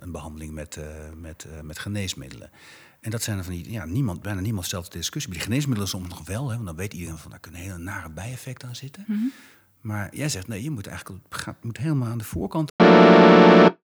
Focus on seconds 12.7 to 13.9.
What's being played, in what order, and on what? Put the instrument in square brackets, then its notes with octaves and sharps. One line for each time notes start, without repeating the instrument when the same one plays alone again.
[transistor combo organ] F3 F#3 A3 A#3 D4 E4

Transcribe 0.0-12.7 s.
een behandeling met, uh, met, uh, met geneesmiddelen. En dat zijn er van die, ja, niemand, bijna niemand stelt de discussie. Bij die geneesmiddelen soms nog wel, hè, want dan weet iedereen van daar kunnen hele nare bijeffecten aan zitten. Mm -hmm. Maar jij zegt nee, je moet eigenlijk gaat, moet helemaal aan de voorkant